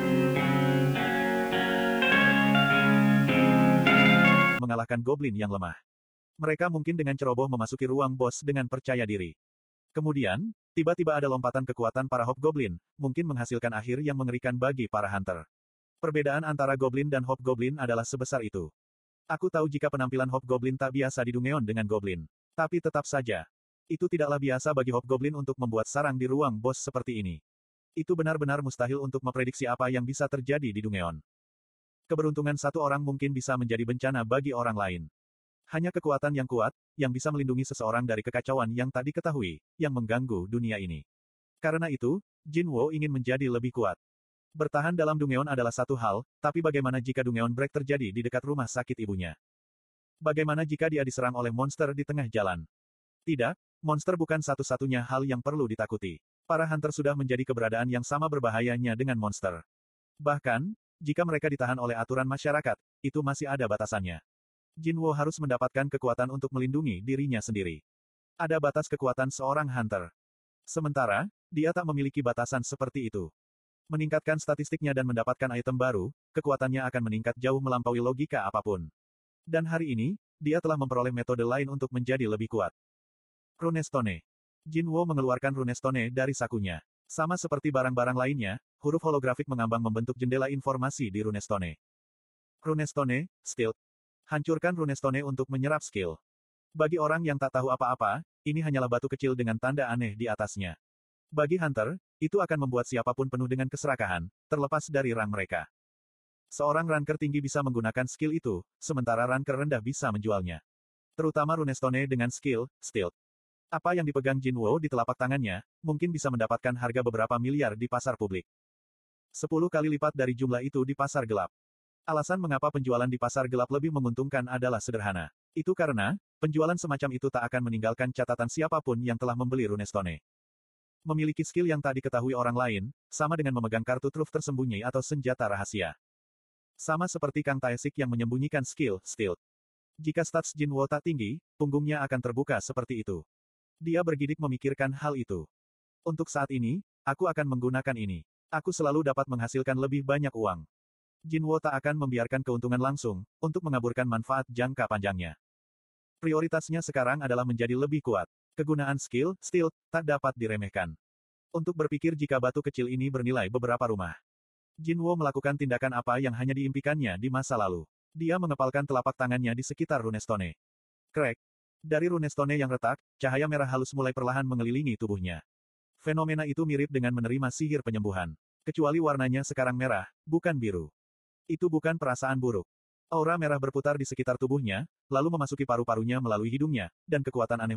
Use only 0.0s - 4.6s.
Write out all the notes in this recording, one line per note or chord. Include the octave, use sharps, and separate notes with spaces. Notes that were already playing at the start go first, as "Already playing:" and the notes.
Already playing: C#3 F#3 C4 C5
C#3 F#3 C4
F#3 A#3 C#4
F#3 A#3 C#4
C5
C#3 G#3 C#4 C#5
C#5
F5
C#3 G#3 C#4
C#3 F3 G#3 C4
C#3 F3 G#3 C4 F5
F5
C#5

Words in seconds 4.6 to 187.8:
mengalahkan goblin yang lemah. Mereka mungkin dengan ceroboh memasuki ruang bos dengan percaya diri. Kemudian, tiba-tiba ada lompatan kekuatan para hobgoblin, mungkin menghasilkan akhir yang mengerikan bagi para hunter. Perbedaan antara Goblin dan Hobgoblin adalah sebesar itu. Aku tahu jika penampilan Hobgoblin tak biasa di Dungeon dengan Goblin. Tapi tetap saja. Itu tidaklah biasa bagi Hobgoblin untuk membuat sarang di ruang bos seperti ini. Itu benar-benar mustahil untuk memprediksi apa yang bisa terjadi di Dungeon. Keberuntungan satu orang mungkin bisa menjadi bencana bagi orang lain. Hanya kekuatan yang kuat, yang bisa melindungi seseorang dari kekacauan yang tak diketahui, yang mengganggu dunia ini. Karena itu, Jinwo ingin menjadi lebih kuat. Bertahan dalam Dungeon adalah satu hal, tapi bagaimana jika Dungeon Break terjadi di dekat rumah sakit ibunya? Bagaimana jika dia diserang oleh monster di tengah jalan? Tidak, monster bukan satu-satunya hal yang perlu ditakuti. Para hunter sudah menjadi keberadaan yang sama berbahayanya dengan monster. Bahkan, jika mereka ditahan oleh aturan masyarakat, itu masih ada batasannya. Jinwo harus mendapatkan kekuatan untuk melindungi dirinya sendiri. Ada batas kekuatan seorang hunter. Sementara, dia tak memiliki batasan seperti itu. Meningkatkan statistiknya dan mendapatkan item baru, kekuatannya akan meningkat jauh melampaui logika apa pun. Dan hari ini, dia telah memperoleh metode lain untuk menjadi lebih kuat. Runestone. Jinwo mengeluarkan Runestone dari sakunya. Sama seperti barang-barang lainnya, huruf holografik mengambang membentuk jendela informasi di Runestone. Runestone, Stilt. Hancurkan Runestone untuk menyerap skill. Bagi orang yang tak tahu apa-apa, ini hanyalah batu kecil dengan tanda aneh di atasnya. Bagi Hunter, itu akan membuat siapa pun penuh dengan keserakahan, terlepas dari rang mereka. Seorang ranker tinggi bisa menggunakan skill itu, sementara ranker rendah bisa menjualnya. Terutama Runestone dengan skill, Stilt. Apa yang dipegang Jinwo di telapak tangannya, mungkin bisa mendapatkan harga beberapa miliar di pasar publik. Sepuluh kali lipat dari jumlah itu di pasar gelap. Alasan mengapa penjualan di pasar gelap lebih menguntungkan adalah sederhana. Itu karena, penjualan semacam itu tak akan meninggalkan catatan siapa pun yang telah membeli Runestone. Memiliki skill yang tak diketahui orang lain, sama dengan memegang kartu truf tersembunyi atau senjata rahasia. Sama seperti Kang Taesik yang menyembunyikan skill, stealth. Jika stats Jinwo tak tinggi, punggungnya akan terbuka seperti itu. Dia bergidik memikirkan hal itu. Untuk saat ini, aku akan menggunakan ini. Aku selalu dapat menghasilkan lebih banyak uang. Jinwo tak akan membiarkan keuntungan langsung, untuk mengaburkan manfaat jangka panjangnya. Prioritasnya sekarang adalah menjadi lebih kuat. Kegunaan skill, steel, tak dapat diremehkan. Untuk berpikir jika batu kecil ini bernilai beberapa rumah. Jinwo melakukan tindakan apa yang hanya diimpikannya di masa lalu. Dia mengepalkan telapak tangannya di sekitar runestone. Crack. Dari runestone yang retak, cahaya merah halus mulai perlahan mengelilingi tubuhnya. Fenomena itu mirip dengan menerima sihir penyembuhan. Kecuali warnanya sekarang merah, bukan biru. Itu bukan perasaan buruk. Aura merah berputar di sekitar tubuhnya, lalu memasuki paru-parunya melalui hidungnya, dan kekuatan aneh